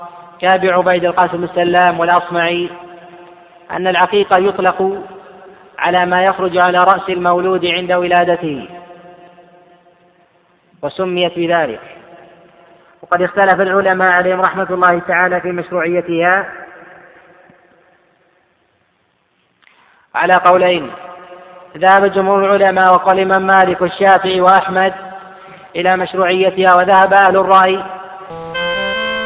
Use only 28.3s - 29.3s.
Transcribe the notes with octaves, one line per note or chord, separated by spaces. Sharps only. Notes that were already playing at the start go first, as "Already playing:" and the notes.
Already playing: E3
F3 C5
G3
A3